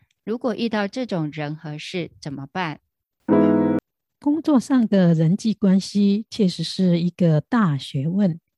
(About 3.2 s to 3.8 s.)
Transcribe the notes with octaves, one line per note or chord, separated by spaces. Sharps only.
G#2 E3 G#3 B3 E4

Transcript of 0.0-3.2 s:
如果遇到这种人和事，怎么办？